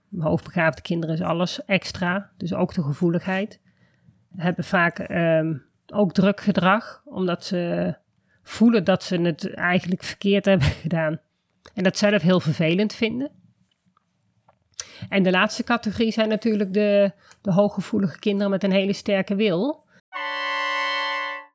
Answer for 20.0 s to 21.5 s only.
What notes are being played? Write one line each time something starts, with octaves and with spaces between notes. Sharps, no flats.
D4 C#5 F#5 A5 B5 C6